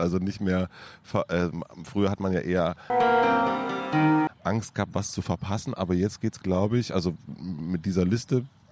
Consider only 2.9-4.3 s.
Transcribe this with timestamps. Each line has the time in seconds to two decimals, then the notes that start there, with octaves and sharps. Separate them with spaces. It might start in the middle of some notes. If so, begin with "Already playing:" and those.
Already playing: A#2 B3
3.00 A#3
3.22 F#2 C4
3.47 G3
3.69 G3
3.93 D#3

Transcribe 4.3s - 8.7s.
Angst gehabt, was zu verpassen, aber jetzt geht's, glaube ich, also mit dieser Liste